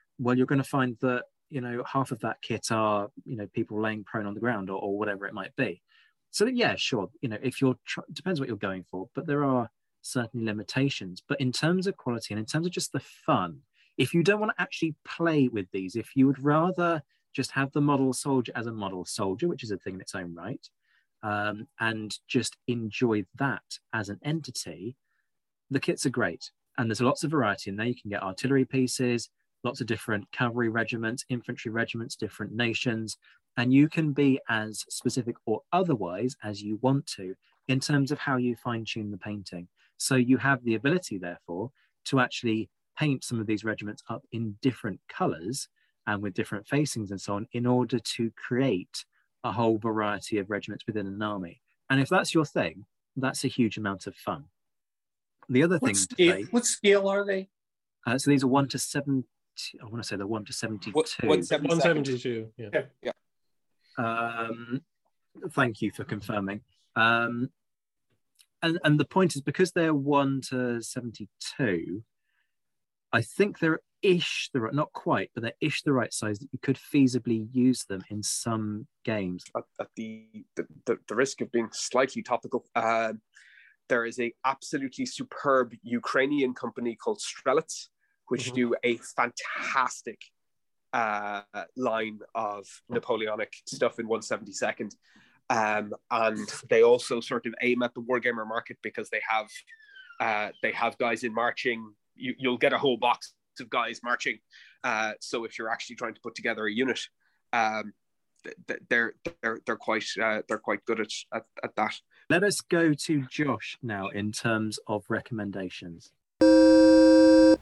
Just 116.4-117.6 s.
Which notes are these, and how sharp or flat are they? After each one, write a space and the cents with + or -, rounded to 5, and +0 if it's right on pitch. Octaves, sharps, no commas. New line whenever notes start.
D#4 +40 C5 +0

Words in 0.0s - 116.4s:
well, you're going to find that you know half of that kit are you know people laying prone on the ground or, or whatever it might be. So yeah, sure, you know if you're tr- depends what you're going for, but there are certain limitations. But in terms of quality and in terms of just the fun, if you don't want to actually play with these, if you would rather just have the model soldier as a model soldier, which is a thing in its own right, um, and just enjoy that as an entity, the kits are great. And there's lots of variety in there. You can get artillery pieces, lots of different cavalry regiments, infantry regiments, different nations, and you can be as specific or otherwise as you want to in terms of how you fine tune the painting. So you have the ability, therefore, to actually paint some of these regiments up in different colors and with different facings and so on in order to create a whole variety of regiments within an army. And if that's your thing, that's a huge amount of fun. The other what thing, scale, say, what scale are they? uh, so these are one to seventy. I want to say they're one to seventy-two. One seventy- 172. Yeah. Yeah. Um, thank you for confirming. Um, and and the point is because they're one to seventy-two, I think they're ish the right, not quite, but they're ish the right size that you could feasibly use them in some games. At, at the, the, the the risk of being slightly topical, uh, there is a absolutely superb Ukrainian company called Strelets, which Mhm. do a fantastic uh, line of Napoleonic stuff in 172nd. Um, and they also sort of aim at the wargamer market because they have uh, they have guys in marching. You, you'll get a whole box of guys marching. Uh, so if you're actually trying to put together a unit, um, th- th- they're they're they're quite uh, they're quite good at, at, at that. Let us go to Josh now in terms of recommendations.